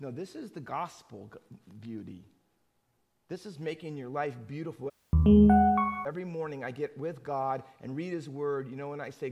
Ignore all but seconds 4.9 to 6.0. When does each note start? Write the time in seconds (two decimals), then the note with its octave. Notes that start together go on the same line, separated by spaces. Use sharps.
5.13 D#2
5.26 G#3
5.50 F#5
5.77 C#6